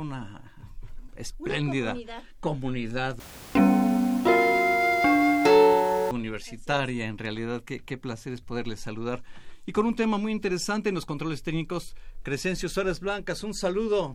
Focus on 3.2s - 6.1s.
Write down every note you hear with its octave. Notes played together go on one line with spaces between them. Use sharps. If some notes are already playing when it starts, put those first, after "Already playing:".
G3 B3 C#4
F4 F#4 A#4 F5
D4
F#3 A4